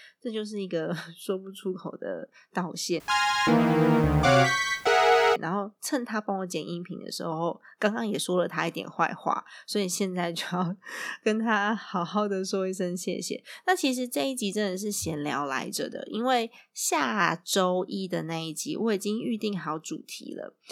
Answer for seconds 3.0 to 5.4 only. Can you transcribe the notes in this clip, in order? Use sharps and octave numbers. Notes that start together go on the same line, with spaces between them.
G#5 C6 F6 G#6 A#6
D#3 E3 A#3
D2 D#3
C3 F#4 C#5 F5 F#5 D6
C#6 G6 B6
G#4 A#4 E5 F#5